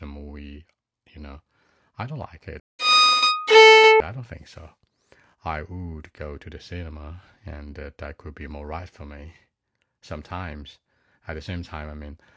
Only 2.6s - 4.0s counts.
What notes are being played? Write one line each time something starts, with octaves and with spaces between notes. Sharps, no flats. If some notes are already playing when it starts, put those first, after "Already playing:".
D#6
A4